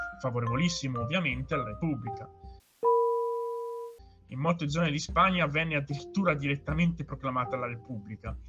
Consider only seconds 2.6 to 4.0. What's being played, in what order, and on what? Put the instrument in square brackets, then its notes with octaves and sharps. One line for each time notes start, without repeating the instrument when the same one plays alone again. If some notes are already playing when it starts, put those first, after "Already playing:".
[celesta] A#4 B5